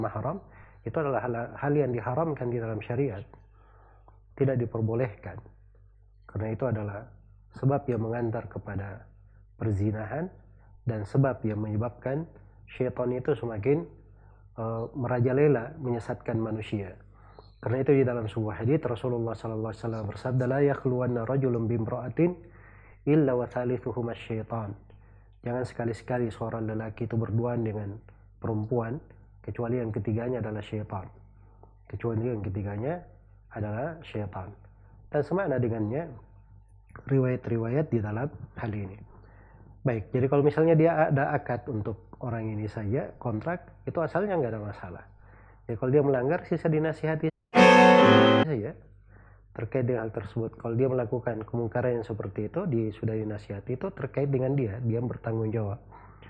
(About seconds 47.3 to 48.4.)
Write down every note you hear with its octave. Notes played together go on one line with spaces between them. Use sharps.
F#3 B3 F#4 A4 C5 C#5
A2 C3 F#3